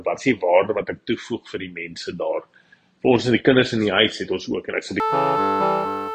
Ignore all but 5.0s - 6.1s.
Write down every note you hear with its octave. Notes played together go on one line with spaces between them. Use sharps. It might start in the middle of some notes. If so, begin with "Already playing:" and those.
Already playing: A4
C#3 E3
G2
E3 G3
G2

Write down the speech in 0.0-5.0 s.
wat is die waarde wat ek toevoeg vir die mense daar? Vir ons en die kinders in die huis het ons ook en ek sê 'n